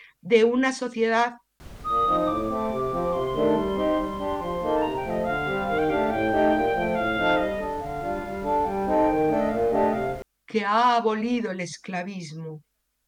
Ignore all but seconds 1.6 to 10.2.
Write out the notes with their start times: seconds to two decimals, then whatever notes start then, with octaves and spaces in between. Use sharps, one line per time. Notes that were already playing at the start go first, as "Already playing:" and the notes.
1.84 A#2 D#6
2.06 F3 C4 D#4
2.21 D#6
2.27 A2 D6
2.49 A3 C4
2.70 C3
2.91 F3 C4
3.12 C3 C6
3.33 D#3 A3 D4
3.55 G3
3.75 C4 D#4 G4
3.97 G3
4.19 D4 G4
4.39 F3 C6
4.61 A#3 D#4 A4
4.76 A5
4.82 C3 A#5
4.97 G5
5.03 F3 A3
5.10 D#5
5.25 D3 F5
5.46 G3 C4 G4
5.68 D#3 F5
5.79 G5
5.89 A3 D4 G4 F5
6.09 A2 G5
6.31 A3 D#4 G4
6.52 A#2
6.73 F3 A3
6.95 A2 F5
7.16 F3 C4 D#4 A4
7.37 G3 D#5
7.59 D4 A4
7.80 D3 F5
8.01 G3 D4 F4
8.22 G3
8.43 D4 A4
8.65 G3 G5
8.86 C4 D#4 A4
9.08 D#3
9.29 A3 D4 A4
9.40 D#5
9.49 A#2 F5
9.71 A3 D4 G4 D#5
9.92 C3 F5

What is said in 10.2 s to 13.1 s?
que ha abolido el esclavismo.